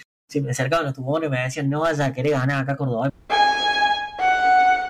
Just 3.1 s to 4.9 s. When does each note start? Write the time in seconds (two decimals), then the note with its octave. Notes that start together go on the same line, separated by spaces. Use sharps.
3.30 G#5
4.19 F#5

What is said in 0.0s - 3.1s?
se me acercaban los tucumanos y me decían, no vaya a querer ganar acá Córdoba